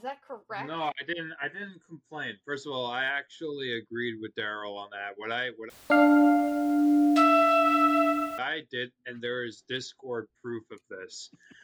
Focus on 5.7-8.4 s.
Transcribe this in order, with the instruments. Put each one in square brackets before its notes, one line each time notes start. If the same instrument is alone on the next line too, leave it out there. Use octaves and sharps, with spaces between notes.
[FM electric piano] D4 F5
[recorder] E5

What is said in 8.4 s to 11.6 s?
I did, and there is Discord proof of this.